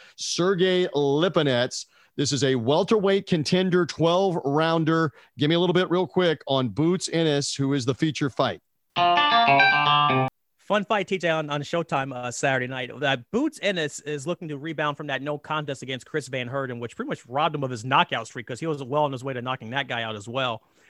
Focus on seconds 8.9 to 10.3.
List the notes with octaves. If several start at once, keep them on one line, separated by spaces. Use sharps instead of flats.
F3
D4
A#3
C#3
G5
D3
D3
C3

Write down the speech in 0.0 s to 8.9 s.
Sergey Lipinets. This is a welterweight contender, 12 rounder. Give me a little bit real quick on Boots Ennis, who is the feature fight.